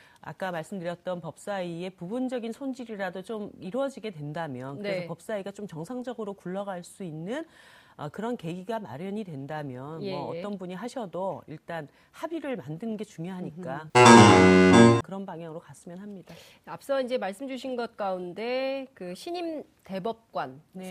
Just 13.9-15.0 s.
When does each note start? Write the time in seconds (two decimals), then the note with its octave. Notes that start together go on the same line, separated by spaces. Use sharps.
13.95 B2
14.05 A#2
14.16 G#2
14.28 F#2
14.72 A#2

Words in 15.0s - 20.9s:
그런 방향으로 갔으면 합니다. 앞서 이제 말씀 주신 것 가운데 그 신임 대법관 네.